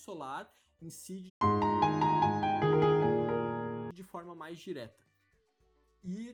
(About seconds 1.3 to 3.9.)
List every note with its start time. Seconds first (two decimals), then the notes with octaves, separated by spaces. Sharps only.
1.41 G#2 C6
1.62 A#5
1.82 D#3 G#5
2.01 A#5
2.22 G#2 G#5
2.43 G5
2.62 D#3 G#4
2.73 A#4
2.82 G#4
3.02 A#2 G#4
3.29 A#4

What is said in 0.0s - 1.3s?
solar incide